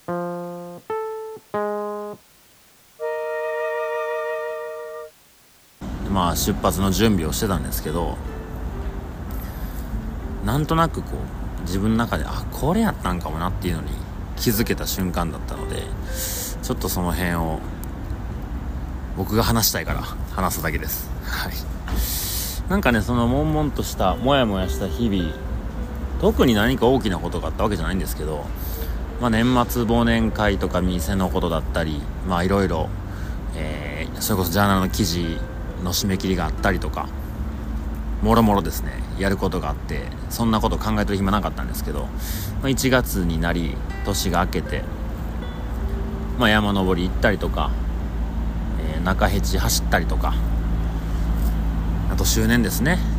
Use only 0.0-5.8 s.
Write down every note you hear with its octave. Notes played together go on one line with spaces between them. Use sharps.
F3
A4
G#3
A#4 D#5 D6 F6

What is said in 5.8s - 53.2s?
まあ出発の準備をしてたんですけどなんとなくこう自分の中であこれやったんかもなっていうのに気づけた瞬間だったのでちょっとその辺を僕が話したいから話すだけです。はい。なんかねその悶々としたモヤモヤした日々特に何か大きなことがあったわけじゃないんですけど、まあ、年末忘年会とか店のことだったりまあいろいろそれこそジャーナルの記事の締め切りがあったりとかもろもろですねやることがあってそんなこと考えてる暇なかったんですけど、ま あ、1月になり 年が明けて、まあ、山登り行ったりとか、えー、中辺地走ったりとかと周年ですね